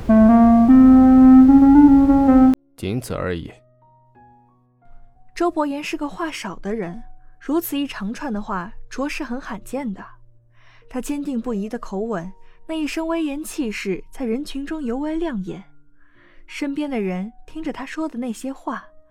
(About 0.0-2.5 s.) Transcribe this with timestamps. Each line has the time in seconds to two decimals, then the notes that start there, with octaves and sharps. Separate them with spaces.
0.09 A3
0.29 A#3
0.68 C4
1.48 C#4
1.61 C#4
1.75 D4
1.88 C#4
2.08 C#4
2.28 C4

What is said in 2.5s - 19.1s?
仅此而已。周伯言是个话少的人，如此一长串的话，着实很罕见的。他坚定不移的口吻，那一身威严气势，在人群中尤为亮眼。身边的人听着他说的那些话，